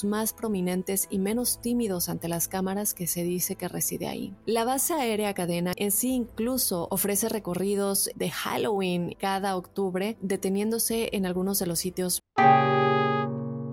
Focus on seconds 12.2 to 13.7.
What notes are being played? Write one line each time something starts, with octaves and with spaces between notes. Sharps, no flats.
A#2 C#3 G4 G#4 G5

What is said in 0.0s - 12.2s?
más prominentes y menos tímidos ante las cámaras que se dice que reside ahí. La base aérea cadena en sí incluso ofrece recorridos de Halloween cada octubre, deteniéndose en algunos de los sitios